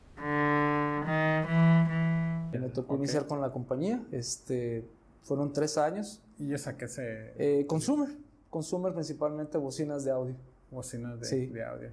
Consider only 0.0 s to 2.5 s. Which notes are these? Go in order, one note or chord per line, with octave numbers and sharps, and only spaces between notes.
D3
D#3
E3
E3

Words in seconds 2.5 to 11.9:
Eh, me tocó iniciar con la compañía. Este, fueron tres años. ¿Y esa qué se...? Eh, consumer. Consumer principalmente bocinas de audio. Bocinas de, sí, de audio.